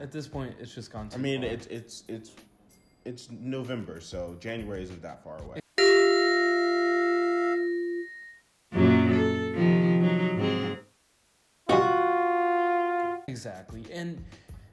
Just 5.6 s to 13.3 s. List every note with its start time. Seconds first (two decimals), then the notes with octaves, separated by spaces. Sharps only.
5.78 F4 G4 E5 F5 A#6
8.73 F#2 A#2 F#3
9.12 A4
9.55 C3 D#3 F3
10.00 F#3 D#4
10.36 G#2 C4 G#4
11.69 B2 E3 G3 F4 F#4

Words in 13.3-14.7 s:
Exactly, and